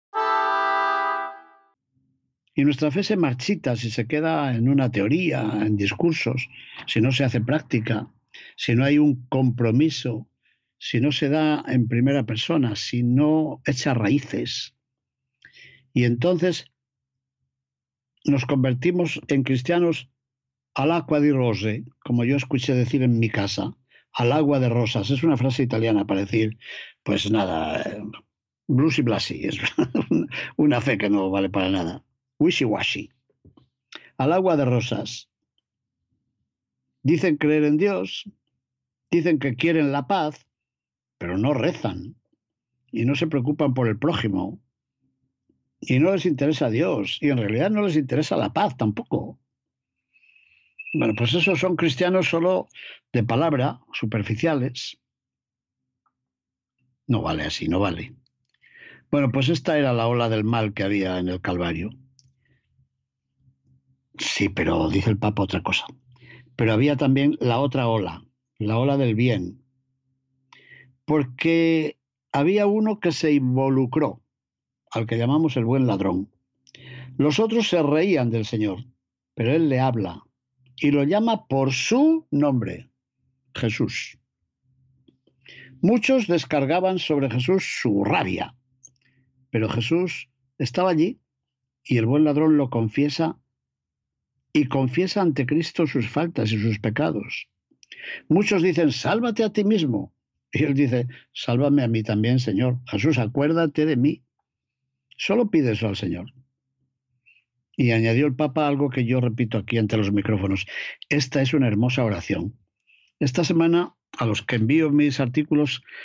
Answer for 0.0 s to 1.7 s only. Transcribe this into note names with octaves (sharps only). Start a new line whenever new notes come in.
B3 E4 G4 A4
A4
G#4